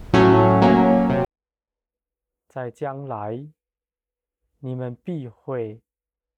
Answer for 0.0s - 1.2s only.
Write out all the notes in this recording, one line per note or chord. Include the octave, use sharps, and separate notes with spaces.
A2 F#3 A3 C#4
F#3 A#3 C#4
C3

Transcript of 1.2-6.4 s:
在将来，你们必会